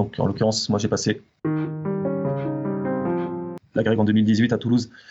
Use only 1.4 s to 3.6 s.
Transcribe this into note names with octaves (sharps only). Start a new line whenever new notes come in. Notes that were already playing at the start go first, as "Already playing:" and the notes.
D#3
D#3
G3
C#4
C#3
D#4
G3
C4
F3
F3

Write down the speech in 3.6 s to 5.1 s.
la GREC en 2018 à Toulouse,